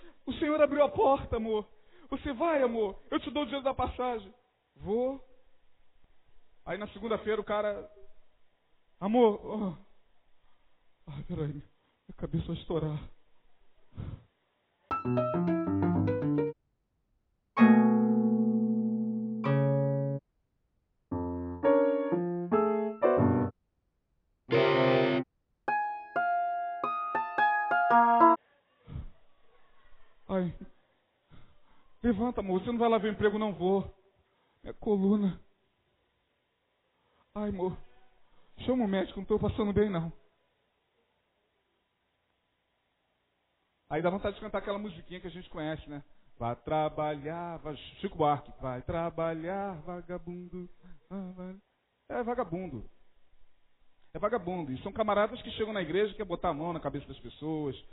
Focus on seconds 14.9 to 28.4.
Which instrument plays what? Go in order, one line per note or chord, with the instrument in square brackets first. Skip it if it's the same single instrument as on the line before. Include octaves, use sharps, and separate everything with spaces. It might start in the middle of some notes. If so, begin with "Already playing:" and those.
[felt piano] E6
B2
D#5
F3
E4
G2
F3
G#1
B4
D3
A#4
[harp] B2 A3 A#3 D#5 G#5 C#6
C#3 D6
[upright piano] F2
C#4 D4 A#4 C#5
F3
A3 G#4 E6
B3 F#4 C5 D5 E5
F#1 G2 B2
[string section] C3 [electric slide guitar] F4 C#5 [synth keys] A#4 E5
[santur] G#5
F5
D#6
A5
G#5
F5
A#3
E4